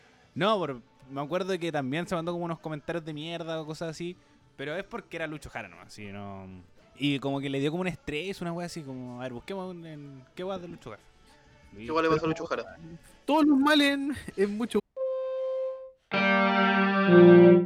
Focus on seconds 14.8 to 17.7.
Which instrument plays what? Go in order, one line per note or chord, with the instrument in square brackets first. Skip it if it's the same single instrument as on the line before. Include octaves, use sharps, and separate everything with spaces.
[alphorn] C5
[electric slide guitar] G3 [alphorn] A#3
[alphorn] A#2 [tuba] F3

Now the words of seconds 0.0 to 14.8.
No, por- me acuerdo que también se mandó como unos comentarios de mierda o cosas así. Pero es porque era Lucho Jara nomás, así, no... Y como que le dio como un estrés, una wea así como... A ver, busquemos en, en- qué wea de Lucho Jara. Y- Igual le pasó a Lucho Jara. Todos los males en, en mucho